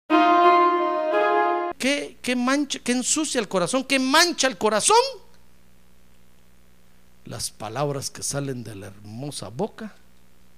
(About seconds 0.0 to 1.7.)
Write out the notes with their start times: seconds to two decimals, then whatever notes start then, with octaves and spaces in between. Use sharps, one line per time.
0.10 D#4 F4
0.44 F4
0.78 D#4
1.12 F4 G#4